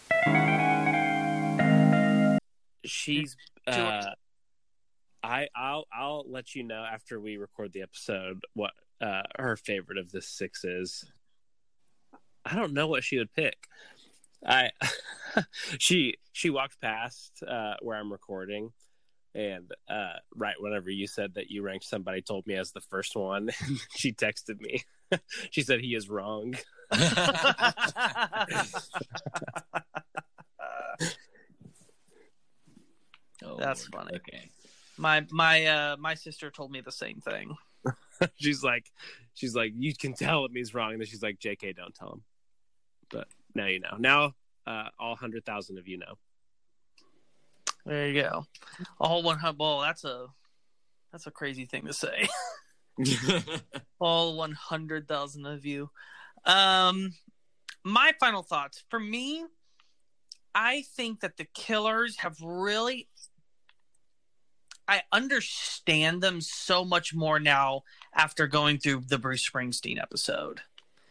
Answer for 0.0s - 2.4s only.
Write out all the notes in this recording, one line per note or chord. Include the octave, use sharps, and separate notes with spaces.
E5
D#3 G#3 C#4 E4 F5
F#5
G5
F#5 G#5
F#5
F5 G5
D#3 G#3 C4 D#5 F5
D#5 F5